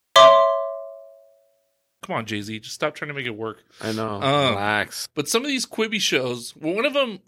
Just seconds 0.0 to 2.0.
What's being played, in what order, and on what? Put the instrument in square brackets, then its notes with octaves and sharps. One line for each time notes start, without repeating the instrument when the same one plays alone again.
[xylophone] C#5 E5 C6 D6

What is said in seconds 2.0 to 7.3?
Come on, Jay Z. Just stop trying to make it work. I know. Uh, Relax. But some of these Quibi shows, well, one of them.